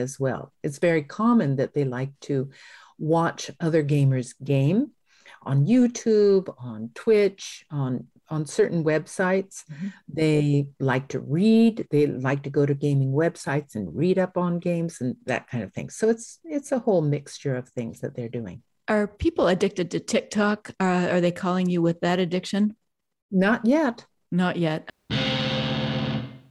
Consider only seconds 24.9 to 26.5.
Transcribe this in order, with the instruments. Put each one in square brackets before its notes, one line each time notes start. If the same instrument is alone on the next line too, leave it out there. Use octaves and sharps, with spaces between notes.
[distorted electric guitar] D2 C3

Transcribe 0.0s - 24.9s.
as well. It's very common that they like to watch other gamers game on YouTube, on Twitch, on on certain websites. Mm-hmm. They like to read. They like to go to gaming websites and read up on games and that kind of thing. So it's it's a whole mixture of things that they're doing. Are people addicted to TikTok? Uh, are they calling you with that addiction? Not yet. Not yet.